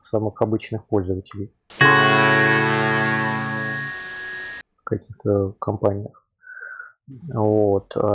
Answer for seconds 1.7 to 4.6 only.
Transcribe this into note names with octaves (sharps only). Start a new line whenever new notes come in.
A2 C#3 F#4 C6 G#6 A#6